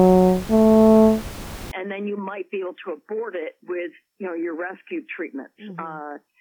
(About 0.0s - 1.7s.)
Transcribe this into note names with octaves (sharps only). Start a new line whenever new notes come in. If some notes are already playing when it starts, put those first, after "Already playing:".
Already playing: F#3
A3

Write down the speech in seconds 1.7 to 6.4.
And then you might be able to abort it with, you know, your rescue treatments, mm-hmm. uh,